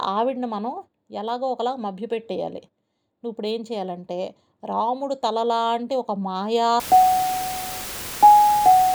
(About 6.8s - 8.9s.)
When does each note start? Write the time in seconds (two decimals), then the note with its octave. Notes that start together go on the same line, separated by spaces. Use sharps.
6.92 F#5
8.23 G#5
8.66 F#5